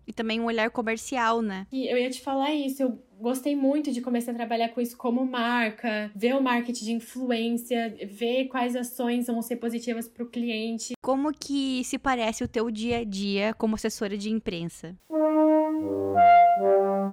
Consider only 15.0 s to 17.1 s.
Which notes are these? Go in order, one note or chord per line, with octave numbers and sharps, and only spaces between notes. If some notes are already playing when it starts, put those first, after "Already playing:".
D#4
G2
F5
G3